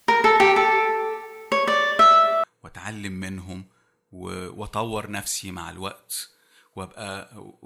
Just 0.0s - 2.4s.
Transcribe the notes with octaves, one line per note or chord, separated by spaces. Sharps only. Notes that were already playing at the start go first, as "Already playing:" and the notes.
A#4
A4
G4
A4
C#5
D5
E5